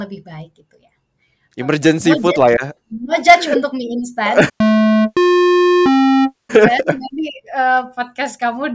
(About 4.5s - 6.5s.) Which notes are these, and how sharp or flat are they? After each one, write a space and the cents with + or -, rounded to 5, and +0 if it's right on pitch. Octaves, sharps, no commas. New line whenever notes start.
A3 -25
F4 +35
C4 +40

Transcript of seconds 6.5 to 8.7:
ya, nanti, eee, podcast kamu